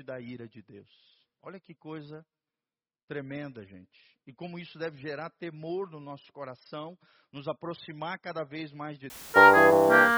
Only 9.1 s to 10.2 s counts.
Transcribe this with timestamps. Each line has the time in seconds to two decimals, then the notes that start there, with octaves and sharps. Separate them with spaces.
9.35 G2 A#4
9.54 E3 G#4
9.71 G2
9.89 A#3 G4